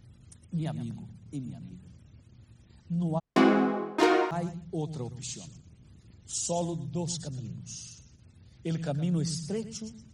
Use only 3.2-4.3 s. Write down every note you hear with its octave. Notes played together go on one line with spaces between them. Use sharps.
E3 G#3 C4 F#4
D#4 F4 F#4 A#4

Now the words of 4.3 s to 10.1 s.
hay otra opción, solo dos caminos, el camino estrecho